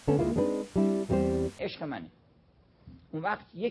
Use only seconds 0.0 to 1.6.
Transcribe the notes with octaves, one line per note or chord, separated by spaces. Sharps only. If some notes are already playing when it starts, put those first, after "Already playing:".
D3 A3 B3 C#4 A4
D2 G#3 A#3 E4 F4
G#3 C4 D4 D#4 A4 B4
G3 C4 D4 E4
E2 G3 C4 F4 G4 C5